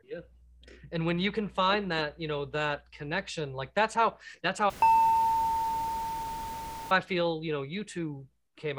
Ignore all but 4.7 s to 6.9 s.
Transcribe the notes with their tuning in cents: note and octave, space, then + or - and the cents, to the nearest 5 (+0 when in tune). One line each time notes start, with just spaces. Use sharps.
A5 +45